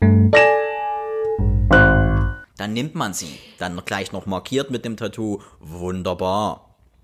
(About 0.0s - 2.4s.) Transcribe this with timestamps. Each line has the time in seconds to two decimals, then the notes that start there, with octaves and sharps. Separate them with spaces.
0.02 G2 A3
0.33 A4 D5 G#5 A#6 E7
1.39 A1 G2
1.71 G#1 C5 F#6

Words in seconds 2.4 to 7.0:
dann nimmt man sie. Dann gleich noch markiert mit dem Tattoo. Wunderbar.